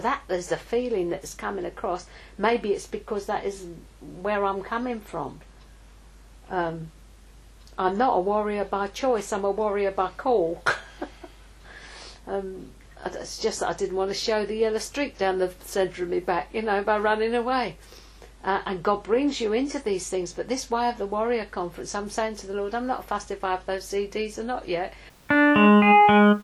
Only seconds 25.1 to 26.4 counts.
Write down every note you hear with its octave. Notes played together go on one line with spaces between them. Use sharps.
D4
G#3
G#4
G#3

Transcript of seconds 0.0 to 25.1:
that there's a feeling that's coming across. Maybe it's because that is where I'm coming from. Um, I'm not a warrior by choice. I'm a warrior by call. um, it's just that I didn't want to show the yellow streak down the centre of my back, you know, by running away. Uh, and God brings you into these things. But this way of the Warrior Conference, I'm saying to the Lord, I'm not fussed if I have those CDs or not yet.